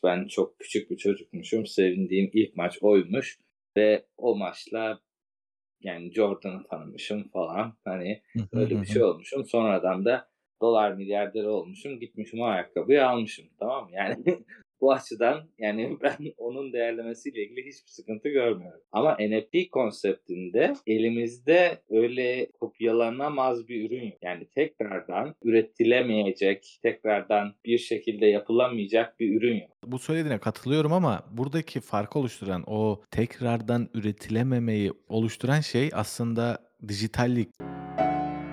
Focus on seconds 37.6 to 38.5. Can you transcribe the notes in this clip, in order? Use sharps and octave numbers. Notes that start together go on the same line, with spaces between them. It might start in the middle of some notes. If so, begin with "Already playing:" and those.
Already playing: D2 C#3 F3 G#3
D2 D3 F3 G#3 E5 F#5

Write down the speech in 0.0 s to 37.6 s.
Ben çok küçük bir çocukmuşum. Sevindiğim ilk maç oymuş ve o maçla yani Jordan'ı tanımışım falan. Hani öyle bir şey olmuşum. Sonradan da dolar milyarderi olmuşum. Gitmişim o ayakkabıyı almışım. Tamam? Yani bu açıdan yani ben onun değerlemesiyle ilgili hiçbir sıkıntı görmüyorum. Ama NFT konseptinde elimizde öyle kopyalanamaz bir ürün yok. Yani tekrardan üretilemeyecek, tekrardan bir şekilde yapılamayacak bir ürün yok. Bu söylediğine katılıyorum ama buradaki farkı oluşturan o tekrardan üretilememeyi oluşturan şey aslında dijitallik.